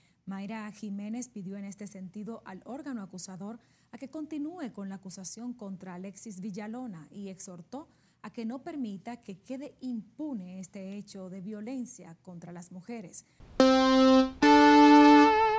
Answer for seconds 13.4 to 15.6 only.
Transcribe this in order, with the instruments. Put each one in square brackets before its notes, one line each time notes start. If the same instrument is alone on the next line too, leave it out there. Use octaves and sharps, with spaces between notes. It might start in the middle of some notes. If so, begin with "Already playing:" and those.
[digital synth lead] C4
[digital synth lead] D4 [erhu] A4